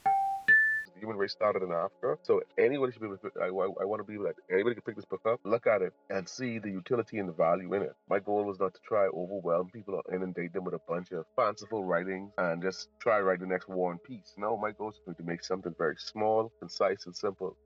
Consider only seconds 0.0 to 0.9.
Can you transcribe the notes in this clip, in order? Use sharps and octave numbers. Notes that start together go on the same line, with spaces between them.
G5
A6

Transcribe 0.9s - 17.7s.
is the human race started in Africa. So anybody should be able to. I, I, I want to be able that anybody can pick this book up, look at it, and see the utility and the value in it. My goal was not to try overwhelm people or inundate them with a bunch of fanciful writings and just try write the next War and Peace. No, my goal is to make something very small, concise, and simple.